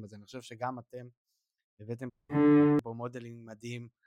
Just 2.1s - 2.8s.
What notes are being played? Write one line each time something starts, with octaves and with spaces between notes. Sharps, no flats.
D3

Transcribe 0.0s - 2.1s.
אז אני חושב שגם אתם הבאתם